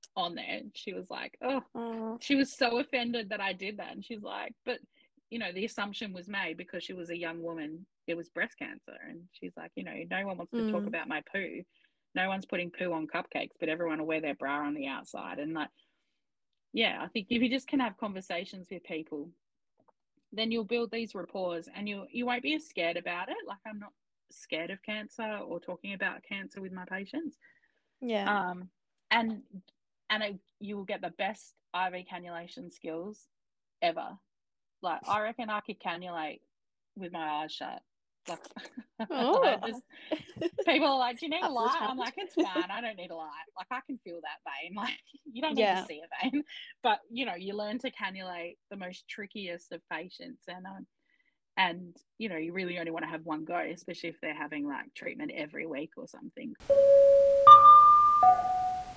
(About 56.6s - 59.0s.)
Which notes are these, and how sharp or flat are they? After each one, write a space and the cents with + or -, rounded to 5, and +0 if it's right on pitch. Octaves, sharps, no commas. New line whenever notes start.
C#5 +5
D6 +35
F#5 +0